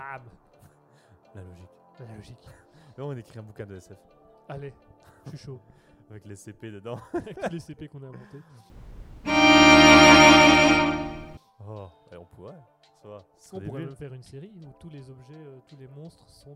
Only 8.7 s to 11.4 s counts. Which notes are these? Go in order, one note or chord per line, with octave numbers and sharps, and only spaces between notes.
D#2 D4 D#4 F4 G5 F6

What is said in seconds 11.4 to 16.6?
Oh, et on pourrait, ça va. On pourrait même faire une série où tous les objets, euh, tous les monstres sont